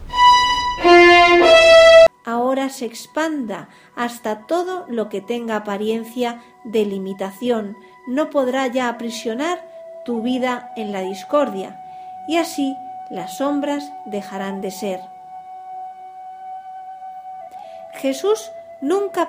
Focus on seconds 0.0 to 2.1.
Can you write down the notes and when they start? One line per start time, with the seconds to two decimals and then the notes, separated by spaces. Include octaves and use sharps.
0.13 B5
0.83 F4
1.45 E5